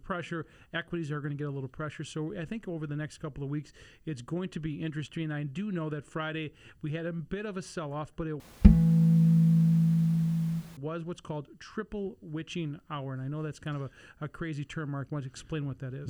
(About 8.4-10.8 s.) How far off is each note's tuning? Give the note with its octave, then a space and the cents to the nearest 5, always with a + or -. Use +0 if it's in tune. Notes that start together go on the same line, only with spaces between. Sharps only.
E3 +0 A3 -5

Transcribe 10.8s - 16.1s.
was what's called triple witching hour. And I know that's kind of a a crazy term, Mark. Why don't you explain what that is?